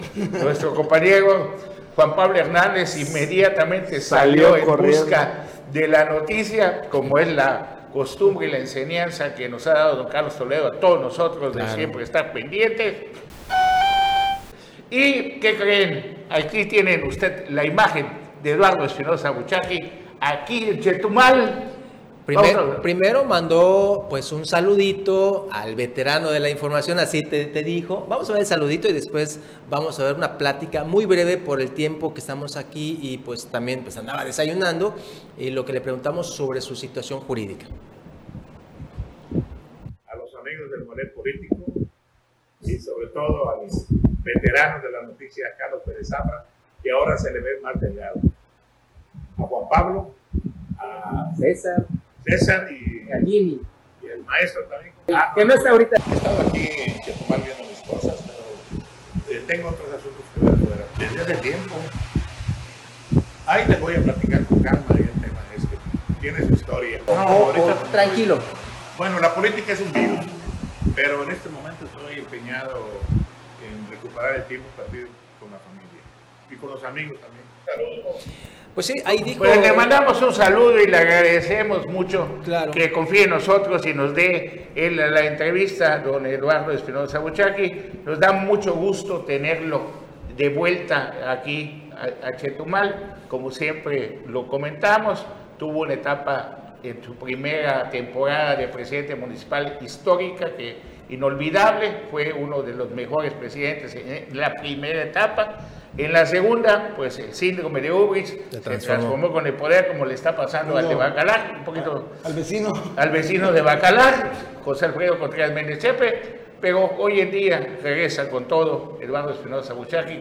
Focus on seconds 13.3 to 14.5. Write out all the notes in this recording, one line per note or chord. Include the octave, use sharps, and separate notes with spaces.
F#5
G5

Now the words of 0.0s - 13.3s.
Nuestro compañero Juan Pablo Hernández inmediatamente salió, Salió en corriendo. busca de la noticia, como es la costumbre y la enseñanza que nos ha dado don Carlos Toledo a todos nosotros de Claro. siempre estar pendientes.